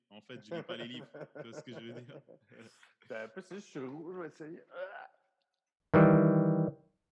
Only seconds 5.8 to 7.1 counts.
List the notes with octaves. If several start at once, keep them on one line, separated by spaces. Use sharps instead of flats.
D#3 E3 G3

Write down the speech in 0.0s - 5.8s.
En fait, je lis pas les livres. Tu vois ce que je veux dire? Un peu, c'est juste, je suis rouge, je vais essayer. Ah!